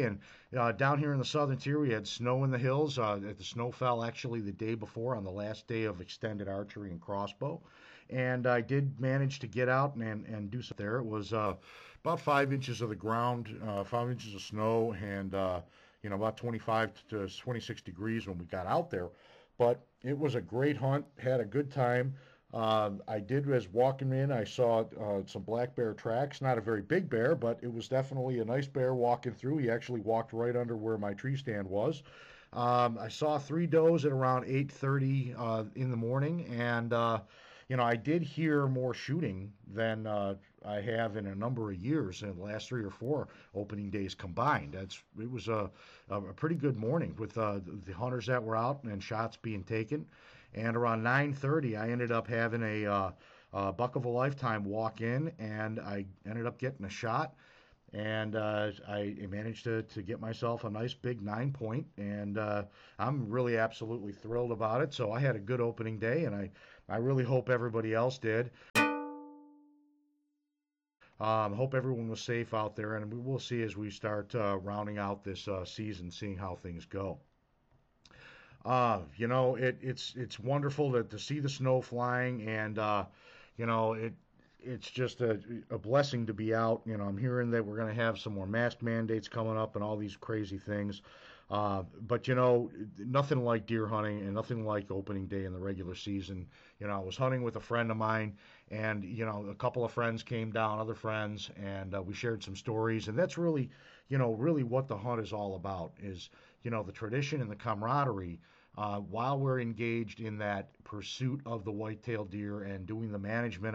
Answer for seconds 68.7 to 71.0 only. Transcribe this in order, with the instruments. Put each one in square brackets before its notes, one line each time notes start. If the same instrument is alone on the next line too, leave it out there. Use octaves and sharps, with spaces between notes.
[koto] D4 B4 D#5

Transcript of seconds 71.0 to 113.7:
Um, hope everyone was safe out there, and we will see as we start uh, rounding out this uh, season, seeing how things go. Uh, you know, it, it's it's wonderful to, to see the snow flying, and uh, you know, it it's just a, a blessing to be out. You know, I'm hearing that we're going to have some more mask mandates coming up and all these crazy things. Uh, but you know, nothing like deer hunting and nothing like opening day in the regular season. You know, I was hunting with a friend of mine, and you know, a couple of friends came down, other friends, and uh, we shared some stories. And that's really, you know, really what the hunt is all about. Is you know, the tradition and the camaraderie uh, while we're engaged in that pursuit of the white-tailed deer and doing the management